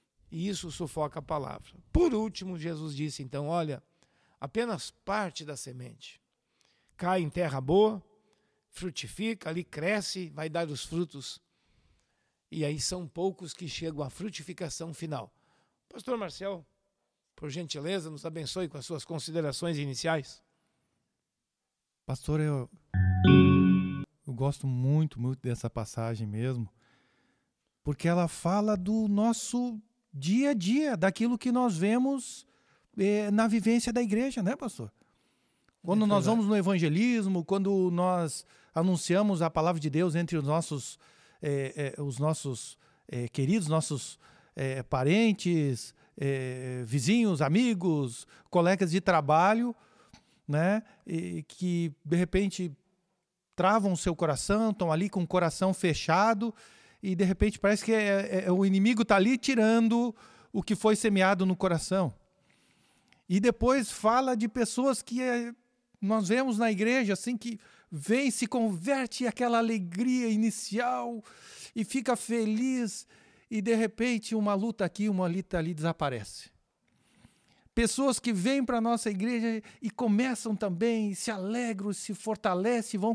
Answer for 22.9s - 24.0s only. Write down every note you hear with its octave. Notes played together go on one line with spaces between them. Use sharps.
F#2
C#3 F#3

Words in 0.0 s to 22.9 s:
e isso sufoca a palavra. Por último, Jesus disse então: olha apenas parte da semente. Cai em terra boa, frutifica, ali cresce, vai dar os frutos. E aí são poucos que chegam à frutificação final. Pastor Marcel, por gentileza, nos abençoe com as suas considerações iniciais. Pastor, eu,